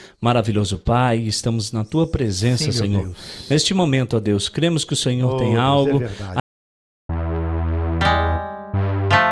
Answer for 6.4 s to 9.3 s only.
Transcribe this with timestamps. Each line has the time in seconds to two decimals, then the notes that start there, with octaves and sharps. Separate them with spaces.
7.09 E2
8.01 G3 G#3
8.74 G2
9.10 F3 A3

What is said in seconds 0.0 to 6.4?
Maravilhoso Pai, estamos na tua presença, Sim, Senhor. Neste momento, ó Deus, cremos que o Senhor oh, tem é algo é verdade, a